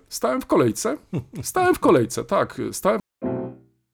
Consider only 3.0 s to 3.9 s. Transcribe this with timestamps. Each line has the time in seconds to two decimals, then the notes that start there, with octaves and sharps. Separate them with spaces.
3.22 C2 B2 F#3 A3 C4